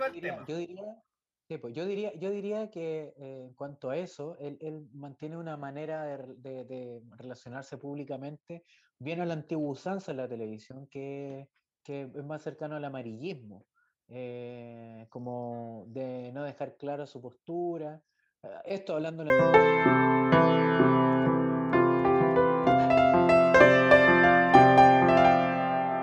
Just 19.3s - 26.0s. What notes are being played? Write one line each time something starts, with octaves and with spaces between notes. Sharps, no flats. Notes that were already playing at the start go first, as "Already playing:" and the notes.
Already playing: C3 C5
E3
A4
C3
E3
C3
E3
C3 F4
G4
E3
B4
C3 F5
E5
F5
F3
E5
C5
C3 D5
D5
F3
F5
C3 G5
G5
F3
E5
F5
G5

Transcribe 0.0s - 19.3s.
va el tema. Yo diría, sí, pues, yo diría, yo diría que eh, en cuanto a eso, él, él mantiene una manera de, de- de relacionarse públicamente bien a la antigua usanza en la televisión, que, que es más cercano al amarillismo, eh, como de no dejar clara su postura. eh, Esto hablándolo